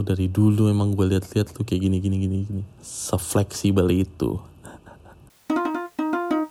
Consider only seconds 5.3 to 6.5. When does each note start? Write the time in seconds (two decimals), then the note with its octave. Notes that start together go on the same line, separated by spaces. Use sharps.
5.50 D#4
5.56 F4
5.65 D#4
5.74 F4
5.99 D#4
6.13 F4
6.31 D#4